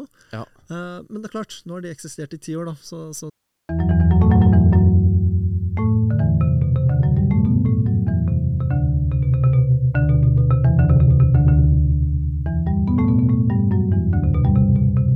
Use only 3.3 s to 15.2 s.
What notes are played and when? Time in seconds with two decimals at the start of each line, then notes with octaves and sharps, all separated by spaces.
3.69 E2 E3
3.79 F#2 F#3
3.89 E2 E3
4.00 E2 E3
4.11 F#2 F#3
4.21 A2 A3
4.31 F#2 F#3
4.42 F#2 F#3
4.53 E2 E3
4.73 F#2 F#3
5.77 A2 A3
6.11 D3
6.19 E2 E3
6.41 C3
6.62 B2
6.76 C3
6.89 D2 D3
7.03 F#2 F#3
7.17 G2 G3
7.31 A2 A3
7.45 B2 B3
7.65 A2 A3
7.86 F#2 F#3
8.07 E2 E3
8.28 C3
8.61 C3
8.71 D2 D3
9.12 C3
9.23 B2
9.33 C3
9.44 C3
9.53 B2
9.95 D2 D3
10.09 B2
10.23 B2
10.37 B2
10.51 C3
10.65 E2 E3
10.79 D2 D3
10.89 C3
11.01 C3
11.10 B2
11.20 C3
11.34 D2 D3
11.48 D2 D3
12.46 E2 E3
12.66 G2 G3
12.88 B2 B3
12.98 A2 A3
13.08 B2 B3
13.19 B2 B3
13.29 A2 A3
13.50 G2 G3
13.71 F#2 F#3
13.92 E2 E3
14.13 D2 D3
14.24 C3
14.34 B2
14.44 G2 G3
14.55 C3
14.76 B2
14.97 C3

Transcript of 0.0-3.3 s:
Nå. Ja. Uh, men det er klart, nå har de eksistert i ti år, da, så, så